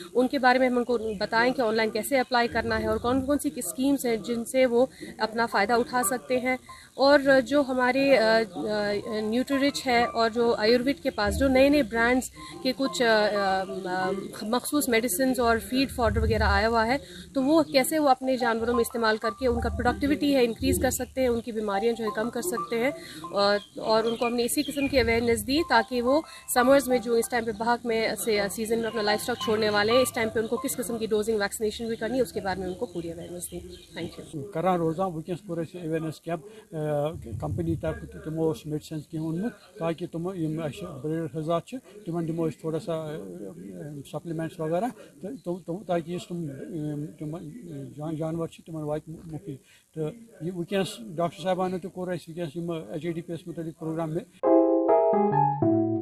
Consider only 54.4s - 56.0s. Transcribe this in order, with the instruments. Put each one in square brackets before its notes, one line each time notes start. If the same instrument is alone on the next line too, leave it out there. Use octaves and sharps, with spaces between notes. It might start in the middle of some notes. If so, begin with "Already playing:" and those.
[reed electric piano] E4 G4 G#4 C5
G#4 A#4 E5
G#3 G4 G#4
D3 G#5 A5
A2 E4 F#4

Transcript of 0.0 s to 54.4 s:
ان کے بارے میں ہم ان کو بتائیں کہ آن لائن کیسے اپلائی کرنا ہے اور کون کون سی اسکیمس ہیں جن سے وہ اپنا فائدہ اٹھا سکتے ہیں۔ اور جو ہمارے نیوٹریچ ہے اور جو آیوروید کے پاس جو نئے نئے برانڈز کے کچھ مخصوص میڈیسنز اور فیڈ فارڈر وغیرہ آیا ہوا ہے، تو وہ کیسے وہ اپنے جانوروں میں استعمال کر کے ان کا پروڈکٹیوٹی ہے انکریز کر سکتے سکتے ہیں ان کی بیماریاں جو ہے کم کر سکتے ہیں اور, ان کو ہم نے اسی قسم کی اویئرنیس دی تاکہ وہ سمرز میں جو اس ٹائم پہ بہاک میں سے سیزن میں اپنا لائف اسٹاک چھوڑنے والے ہیں اس ٹائم پہ ان کو کس قسم کی ڈوزنگ ویکسینیشن بھی کرنی ہے اس کے بارے میں ان کو پوری اویئرنیس دی۔ تھینک یو کران روزہ وٕنکیٚس کوٚر اَسہِ اویرنیس کیمپ کمپنی طرفہٕ تہِ اس اوس میڈِسنٕز کینٛہہ اوٚنمُت تاکہ تِم یہ اَسہِ بریڈ حضات چھِ تِمن دِمو أسۍ تھوڑا سا سپلیمنٹس وغیرہ تاکہ اس یُس جانور چھِ تِمن واتہِ مُفی تہٕ یہِ وٕنکیٚنس ڈاکٹر صاحبانو تہ کور اہس ویس ایچ اے ڈی پی یس متعلق پروگرام میں